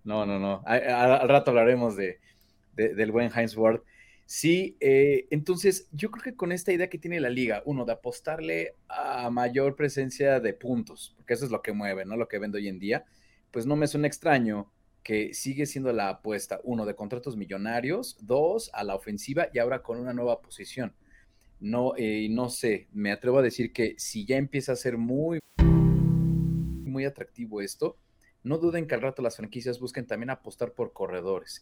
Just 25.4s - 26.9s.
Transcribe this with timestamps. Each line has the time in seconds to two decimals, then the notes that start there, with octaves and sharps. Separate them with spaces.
25.59 C2 E3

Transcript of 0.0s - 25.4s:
No, no, no. Al rato hablaremos de, del buen Heinz Ward. Sí, eh, entonces yo creo que con esta idea que tiene la liga, uno, de apostarle a mayor presencia de puntos, porque eso es lo que mueve, ¿no? Lo que vende hoy en día, pues no me suena extraño que sigue siendo la apuesta, uno, de contratos millonarios, dos, a la ofensiva y ahora con una nueva posición. No, eh, no sé, me atrevo a decir que si ya empieza a ser muy,